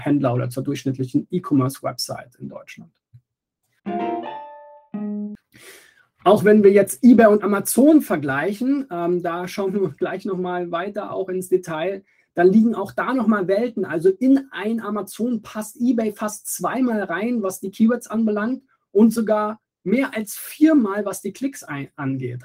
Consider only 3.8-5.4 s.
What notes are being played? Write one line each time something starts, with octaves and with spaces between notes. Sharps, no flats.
G2 G#3 F4
B2 B3 E4 F4 G4 A#4
D5 D#5 G#5 A5
G#3